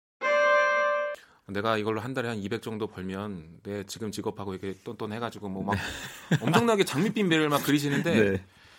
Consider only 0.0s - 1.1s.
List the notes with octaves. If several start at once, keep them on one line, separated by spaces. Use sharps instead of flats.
C5 D5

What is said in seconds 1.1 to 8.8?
내가 이걸로 한 달에 한 200 정도 벌면 내 지금 직업하고 이렇게 똔똔해가지고 뭐막 네. 엄청나게 장밋빛 배를 막 그리시는데 네.